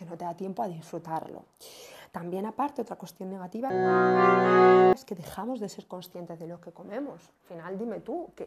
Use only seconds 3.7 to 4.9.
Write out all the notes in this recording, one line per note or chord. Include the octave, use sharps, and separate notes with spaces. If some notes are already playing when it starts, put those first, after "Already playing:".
Already playing: B2 F#3
D#4 F4
F4 G4
F#4 G#4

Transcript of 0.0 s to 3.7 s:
no te da tiempo a disfrutarlo. También aparte, otra cuestión negativa